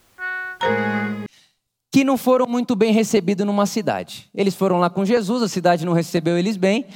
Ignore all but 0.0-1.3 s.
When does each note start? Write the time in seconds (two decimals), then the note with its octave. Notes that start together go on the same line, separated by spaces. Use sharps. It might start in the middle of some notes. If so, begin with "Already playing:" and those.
0.20 F#4
0.61 A2 G#3 F#4 G#4 A#4 C5 A#5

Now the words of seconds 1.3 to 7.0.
que não foram muito bem recebidos numa cidade. Eles foram lá com Jesus, a cidade não recebeu eles bem.